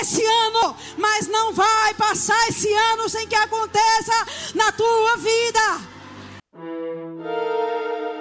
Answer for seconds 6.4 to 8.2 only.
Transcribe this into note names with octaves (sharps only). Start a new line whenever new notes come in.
E3
D#4 A4 A#4 F5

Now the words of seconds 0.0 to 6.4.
esse ano, mas não vai passar esse ano sem que aconteça na tua vida.